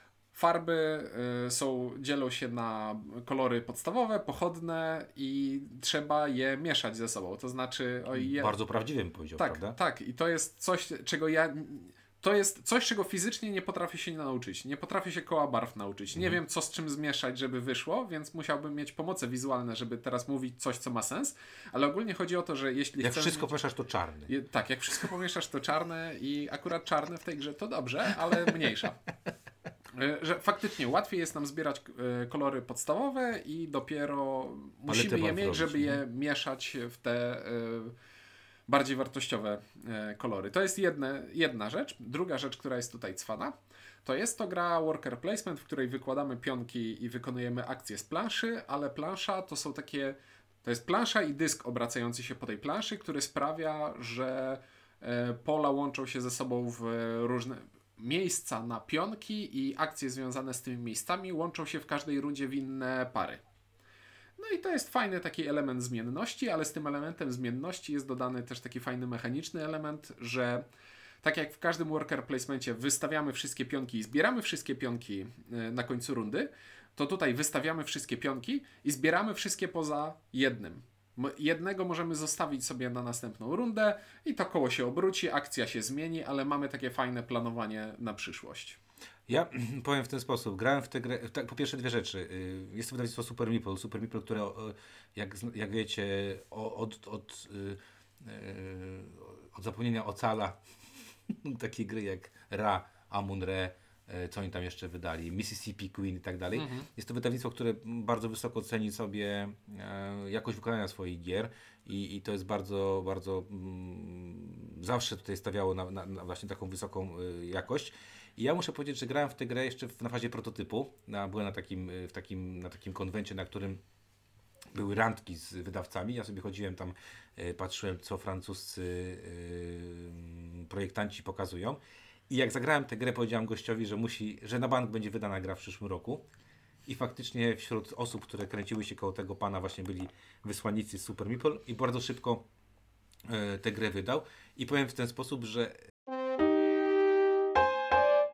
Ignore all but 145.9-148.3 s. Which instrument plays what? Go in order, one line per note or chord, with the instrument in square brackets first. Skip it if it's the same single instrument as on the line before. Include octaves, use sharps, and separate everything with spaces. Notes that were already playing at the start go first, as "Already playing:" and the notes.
[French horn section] C4
[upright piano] D#4 [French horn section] G4
[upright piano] C5 G#5
[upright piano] C5 G#5 [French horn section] D5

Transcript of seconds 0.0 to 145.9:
farby y, są, dzielą się na kolory podstawowe, pochodne i trzeba je mieszać ze sobą. To znaczy... O, je, Bardzo prawdziwie bym powiedział, tak, prawda? tak. I to jest coś, czego ja... To jest coś, czego fizycznie nie potrafię się nauczyć. Nie potrafię się koła barw nauczyć. Nie wiem, co z czym zmieszać, żeby wyszło, więc musiałbym mieć pomoce wizualne, żeby teraz mówić coś, co ma sens. Ale ogólnie chodzi o to, że jeśli Jak wszystko pomieszasz, to czarny. Je- Tak, jak wszystko pomieszasz, to czarne i akurat czarne w tej grze to dobrze, ale mniejsza. E, Że faktycznie łatwiej jest nam zbierać e, kolory podstawowe i dopiero musimy je mieć, robić, żeby nie? je mieszać w te e, bardziej wartościowe e, kolory. To jest jedne, jedna rzecz. Druga rzecz, która jest tutaj cwana, to jest to gra worker placement, w której wykładamy pionki i wykonujemy akcje z planszy, ale plansza to są takie to jest plansza i dysk obracający się po tej planszy, który sprawia, że e, pola łączą się ze sobą w różne miejsca na pionki i akcje związane z tymi miejscami łączą się w każdej rundzie w inne pary. No i to jest fajny taki element zmienności, ale z tym elementem zmienności jest dodany też taki fajny mechaniczny element, że tak jak w każdym worker placemencie wystawiamy wszystkie pionki i zbieramy wszystkie pionki e, na końcu rundy, to tutaj wystawiamy wszystkie pionki i zbieramy wszystkie poza jednym. Jednego możemy zostawić sobie na następną rundę i to koło się obróci, akcja się zmieni, ale mamy takie fajne planowanie na przyszłość. Ja powiem w ten sposób. Grałem w tę grę. Tak, po pierwsze dwie rzeczy. Y, Jest to wydawnictwo Super Meeple. Super Meeple, które jak, jak wiecie od, od, y, y, od zapomnienia ocala takie gry jak Ra, Amun Re, co oni tam jeszcze wydali, Mississippi Queen i tak dalej. Jest to wydawnictwo, które bardzo wysoko ceni sobie e, jakość wykonania swoich gier i, i to jest bardzo, bardzo mm, zawsze tutaj stawiało na, na, na właśnie taką wysoką y, jakość. I ja muszę powiedzieć, że grałem w tę grę jeszcze w, na fazie prototypu. Na, byłem na takim, w takim, na takim konwencie, na którym były randki z wydawcami. Ja sobie chodziłem tam, e, patrzyłem, co francuscy e, projektanci pokazują. I jak zagrałem tę grę, powiedziałem gościowi, że musi, że na bank będzie wydana gra w przyszłym roku. I faktycznie wśród osób, które kręciły się koło tego pana, właśnie byli wysłannicy Super Meeple i bardzo szybko tę grę wydał. I powiem w ten sposób, że